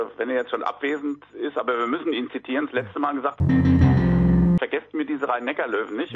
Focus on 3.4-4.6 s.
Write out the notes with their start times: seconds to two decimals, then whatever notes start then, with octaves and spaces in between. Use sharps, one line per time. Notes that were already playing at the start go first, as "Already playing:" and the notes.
Already playing: F2 C#3
3.49 C4
3.65 C4
3.80 C2 C3 C4
3.97 F3